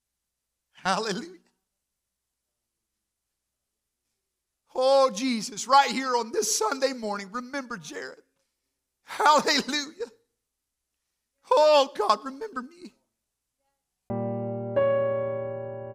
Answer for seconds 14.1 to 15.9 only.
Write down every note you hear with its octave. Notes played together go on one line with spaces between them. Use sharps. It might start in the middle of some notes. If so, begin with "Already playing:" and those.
Already playing: A#2 G3
C#5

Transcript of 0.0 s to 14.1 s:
Hallelujah. Oh, Jesus, right here on this Sunday morning, remember Jared. Hallelujah. Oh, God, remember me.